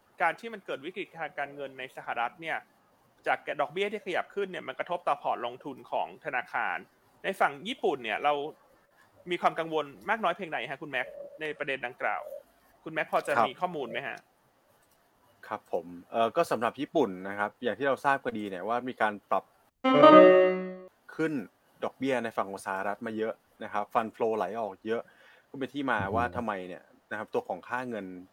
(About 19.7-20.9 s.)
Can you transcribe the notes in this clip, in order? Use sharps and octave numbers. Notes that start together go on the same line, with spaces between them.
C4
D3
D#4
F#3